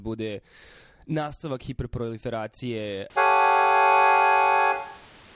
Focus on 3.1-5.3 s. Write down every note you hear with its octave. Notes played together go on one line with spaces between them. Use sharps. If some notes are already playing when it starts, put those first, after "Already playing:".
G4 A4 C#5 F5 F#5 G#5